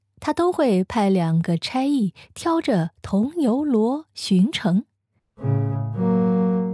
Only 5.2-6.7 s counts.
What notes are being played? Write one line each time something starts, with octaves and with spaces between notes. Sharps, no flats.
A2 C#3
F#3 A#3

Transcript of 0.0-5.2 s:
他都会派两个差役挑着桐油骡巡城，